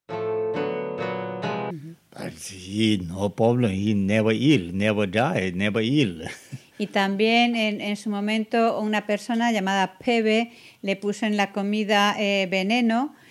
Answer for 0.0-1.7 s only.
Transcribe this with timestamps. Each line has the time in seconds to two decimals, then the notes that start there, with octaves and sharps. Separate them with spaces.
0.09 A2 F3 A3
0.54 D3 F#3 B3
0.98 A#2 F#3 B3
1.42 C3 F3 G#3 B3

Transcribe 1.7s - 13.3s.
but he no problem. He never ill, never die, never ill. Y también en, en su momento una persona llamada Pebe le puso en la comida eh, veneno